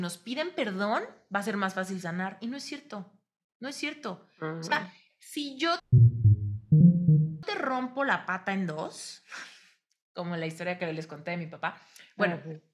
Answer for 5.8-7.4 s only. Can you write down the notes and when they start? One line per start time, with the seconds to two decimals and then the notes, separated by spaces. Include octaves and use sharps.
5.92 B2
5.98 A#2
6.24 G#2
6.72 D#3
6.80 F3
7.08 D#3